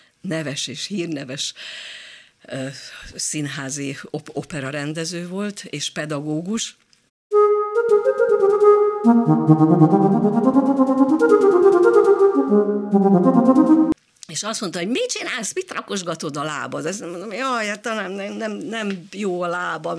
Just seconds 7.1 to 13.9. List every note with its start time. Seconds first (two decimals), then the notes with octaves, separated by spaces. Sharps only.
7.32 G#4
7.75 A#4
7.90 G#4
8.05 C5
8.19 A#4
8.30 G#4
8.41 G4
8.50 G#4
8.61 G#4
9.04 A#3
9.26 D#3
9.47 D#3
9.59 D#3
9.69 F3
9.80 D#3
9.91 G3
10.02 G3
10.12 A#3
10.23 G#3
10.33 A#3
10.44 C4
10.55 C#4
10.66 C#4
10.77 C4
10.88 C4
10.98 C#4
11.09 D#4
11.20 A#4
11.30 G#4
11.42 G4
11.52 F4
11.63 G4
11.73 F4
11.84 A#4
11.94 G#4
12.05 G4
12.20 G4
12.35 C#4
12.49 G#3
12.92 G3
13.02 G3
13.12 F3
13.24 C4
13.34 A#3
13.46 C4
13.56 D#4
13.67 D#4